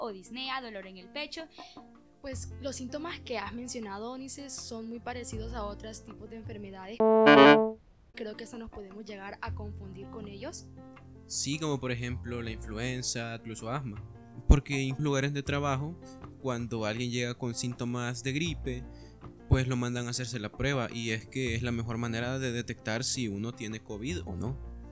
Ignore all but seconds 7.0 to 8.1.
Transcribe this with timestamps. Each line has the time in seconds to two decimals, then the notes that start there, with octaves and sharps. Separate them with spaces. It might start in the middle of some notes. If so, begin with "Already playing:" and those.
Already playing: A3
7.26 D3
7.36 C#3
7.46 D3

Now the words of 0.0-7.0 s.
o disnea, dolor en el pecho. Pues los síntomas que has mencionado, Onice, son muy parecidos a otros tipos de enfermedades.